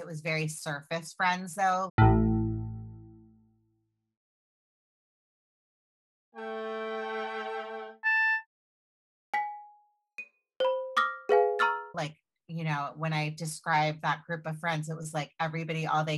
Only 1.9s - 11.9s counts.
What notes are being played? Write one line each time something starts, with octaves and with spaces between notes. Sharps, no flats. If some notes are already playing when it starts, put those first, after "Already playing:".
A1 A2
A3 G5
A5
G#5 B6
D#7
C5 B5
D6 D#6 F6 A#6
G#4 B4 F5 G#5
A#5 C#6 E6 F6 A6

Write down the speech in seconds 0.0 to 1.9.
It was very surface friends, though.